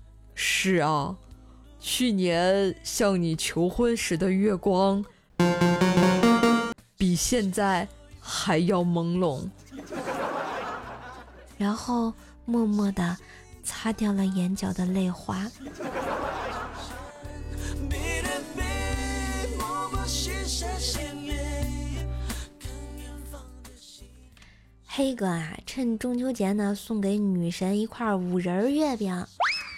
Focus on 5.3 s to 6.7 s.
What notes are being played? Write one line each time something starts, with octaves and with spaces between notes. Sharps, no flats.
F3
F3
F#3
F3
F#3
A#3
A#3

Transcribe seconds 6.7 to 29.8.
比现在还要朦胧。”然后默默的擦掉了眼角的泪花。黑哥啊，趁中秋节呢，送给女神一块五仁月饼，